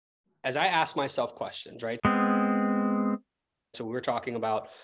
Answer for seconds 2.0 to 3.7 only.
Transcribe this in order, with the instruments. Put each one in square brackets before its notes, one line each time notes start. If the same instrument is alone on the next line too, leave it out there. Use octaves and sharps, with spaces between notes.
[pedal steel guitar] G#3 B3 C4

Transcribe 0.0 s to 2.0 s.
as I ask myself questions, right?